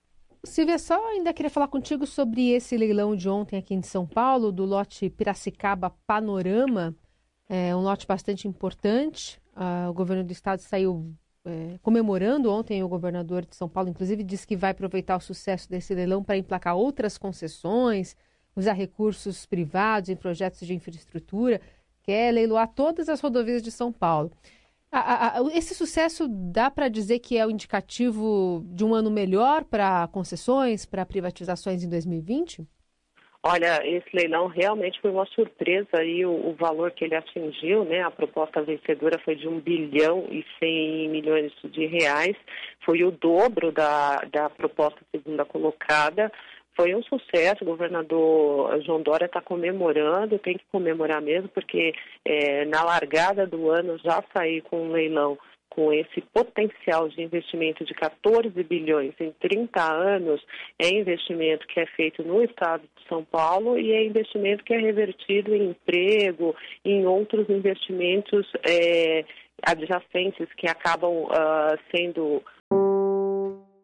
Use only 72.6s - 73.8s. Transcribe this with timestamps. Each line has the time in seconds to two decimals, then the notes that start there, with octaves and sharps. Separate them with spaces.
72.71 G3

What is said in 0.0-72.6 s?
Silvia, só ainda queria falar contigo sobre esse leilão de ontem aqui em São Paulo, do lote Piracicaba Panorama. É um lote bastante importante. Ah, o governo do estado saiu é, comemorando ontem o governador de São Paulo, inclusive, disse que vai aproveitar o sucesso desse leilão para emplacar outras concessões, usar recursos privados em projetos de infraestrutura, quer leiloar todas as rodovias de São Paulo. A, a, esse sucesso dá para dizer que é o indicativo de um ano melhor para concessões, para privatizações em 2020? Olha, esse leilão realmente foi uma surpresa aí o, o, valor que ele atingiu, né? A proposta vencedora foi de 1 bilhão e 100 milhões de reais, foi o dobro da, da proposta segunda colocada foi um sucesso. O governador João Dória está comemorando, tem que comemorar mesmo, porque é, na largada do ano já sair com um leilão com esse potencial de investimento de 14 bilhões em 30 anos, é investimento que é feito no estado de São Paulo e é investimento que é revertido em emprego, em outros investimentos é, adjacentes que acabam uh, sendo